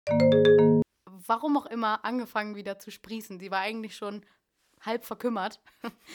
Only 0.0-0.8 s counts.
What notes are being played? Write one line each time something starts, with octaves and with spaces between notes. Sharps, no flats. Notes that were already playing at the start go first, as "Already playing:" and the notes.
G#2 D#3 A#3 D5
C5
G#4
G#4
D#3 A#3